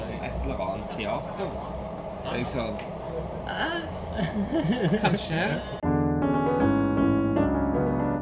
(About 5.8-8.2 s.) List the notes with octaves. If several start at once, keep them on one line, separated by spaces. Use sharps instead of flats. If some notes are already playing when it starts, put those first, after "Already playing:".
E1 E2 D3 D4
E1 E2 D3 C#4
C#4
B3
A1 G#2 E3 C#4
A1 G#2 E3 C#4
C#2 C#3 F#3 D4
C#4
C#2 C#3 F#3 B3
B3
D4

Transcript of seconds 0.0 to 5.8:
sånn et eller annet teater. Så jeg sånn «Æ? Kanskje?